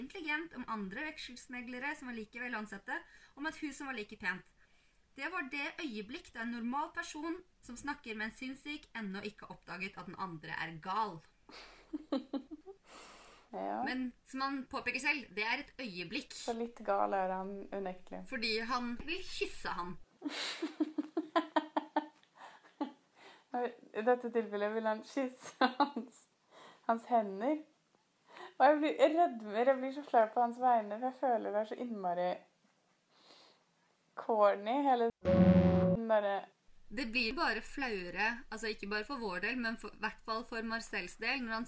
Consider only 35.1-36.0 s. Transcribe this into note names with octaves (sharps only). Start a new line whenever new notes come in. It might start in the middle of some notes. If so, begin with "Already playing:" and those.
F2 A2 F3 F#3 C#5